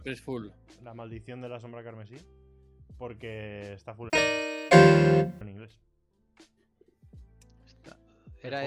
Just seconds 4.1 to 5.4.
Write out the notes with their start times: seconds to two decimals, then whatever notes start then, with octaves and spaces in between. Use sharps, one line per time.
4.13 D#4 A#4 D5
4.71 D#2 F3 G3 C5 C#5 F5